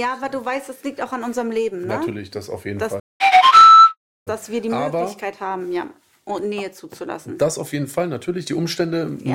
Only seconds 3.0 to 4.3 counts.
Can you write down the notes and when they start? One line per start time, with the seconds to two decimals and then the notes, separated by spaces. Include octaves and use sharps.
3.21 G5
3.32 F#5
3.42 C6
3.53 E6